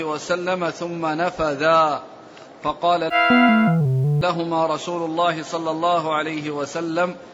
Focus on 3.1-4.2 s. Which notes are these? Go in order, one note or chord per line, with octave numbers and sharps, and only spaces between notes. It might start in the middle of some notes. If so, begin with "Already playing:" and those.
Already playing: E4 B4 F5
B3
A3
E3
D3
C3
D3